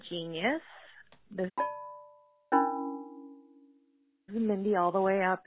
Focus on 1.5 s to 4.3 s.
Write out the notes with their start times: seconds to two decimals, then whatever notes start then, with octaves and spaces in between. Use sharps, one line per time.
1.58 D5 A5 B5
2.52 C#4 D4 E4 A#4 G#5 B5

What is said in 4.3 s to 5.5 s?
is Mindy all the way up